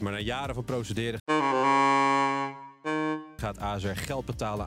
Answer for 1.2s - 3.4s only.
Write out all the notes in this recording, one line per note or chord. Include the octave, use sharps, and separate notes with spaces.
D#3
C#3
C3
C#3
D#3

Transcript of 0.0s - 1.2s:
maar na jaren van procederen